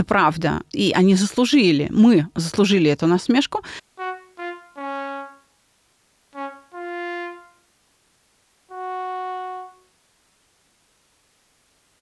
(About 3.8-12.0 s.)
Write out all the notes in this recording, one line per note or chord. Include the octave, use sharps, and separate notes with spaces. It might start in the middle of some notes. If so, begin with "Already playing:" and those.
F#4
F4
C#4
C#4
F4
F#4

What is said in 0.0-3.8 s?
правда. И они заслужили, мы заслужили эту насмешку